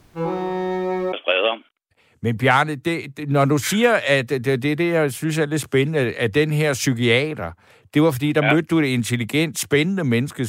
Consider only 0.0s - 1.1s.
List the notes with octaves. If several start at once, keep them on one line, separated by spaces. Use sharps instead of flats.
E3
F#3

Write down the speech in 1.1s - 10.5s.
og stræder. men Bjarne, det, det, når du siger, at det, det, det, jeg synes er lidt spændende, at den her psykiater, det var fordi, der ja. Ja. mødte du et intelligent, spændende menneske,